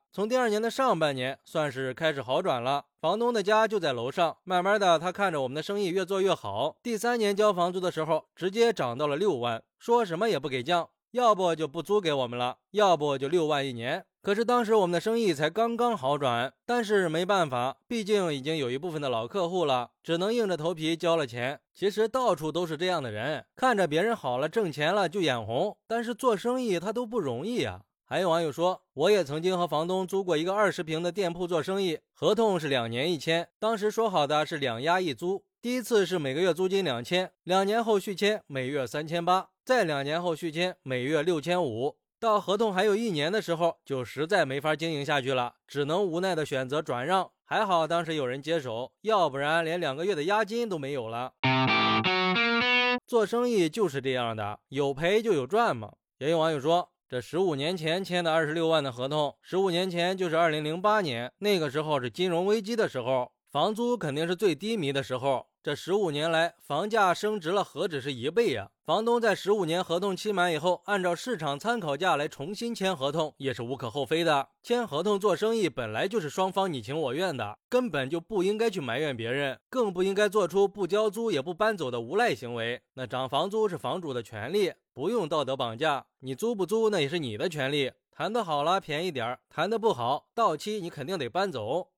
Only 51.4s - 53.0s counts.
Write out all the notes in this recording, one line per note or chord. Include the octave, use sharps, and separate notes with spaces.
C3
A2 G4
F#3 F#4
A#3
B3